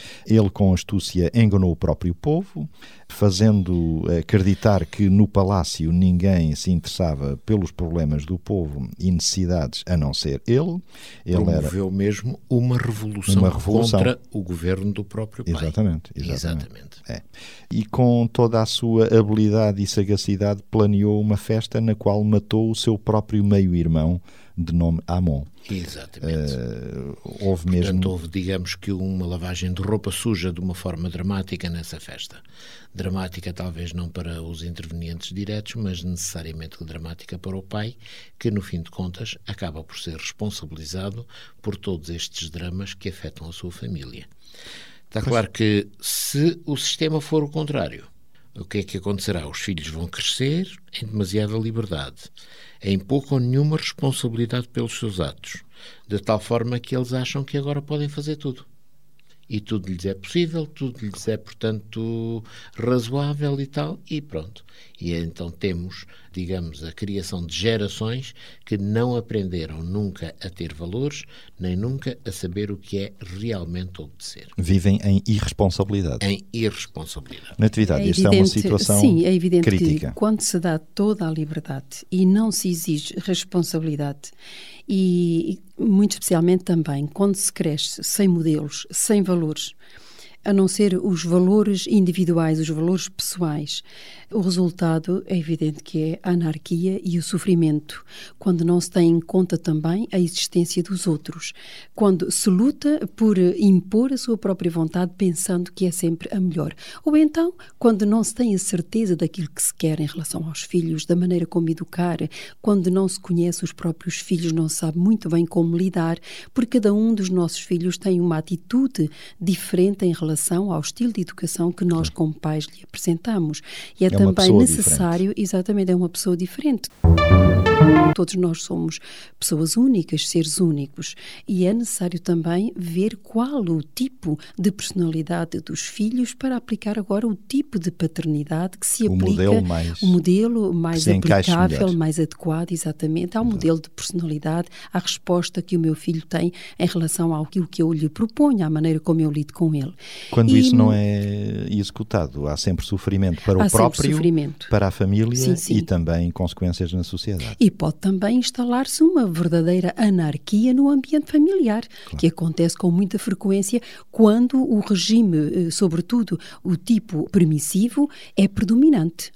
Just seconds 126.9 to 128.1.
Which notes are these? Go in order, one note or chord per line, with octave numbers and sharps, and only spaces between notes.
E2
D5
F#2
D#2
A4
D#3
F4